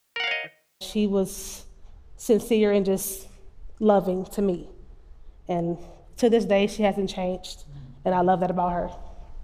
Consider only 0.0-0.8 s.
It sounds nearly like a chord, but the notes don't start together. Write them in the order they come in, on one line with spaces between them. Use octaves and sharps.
A#4 F#5 F5 C#5 D#5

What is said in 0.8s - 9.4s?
she was sincere and just loving to me. And to this day, she hasn't changed, and I love that about her.